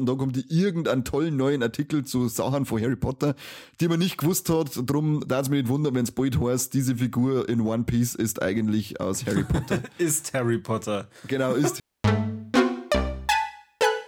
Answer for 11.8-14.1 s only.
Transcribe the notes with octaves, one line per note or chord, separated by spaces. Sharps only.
G#2 A3
B3 C4 F4 F#4
C2 D5
G#5 A5 F#6 B6 D#7
A4 B4 G#5 F#6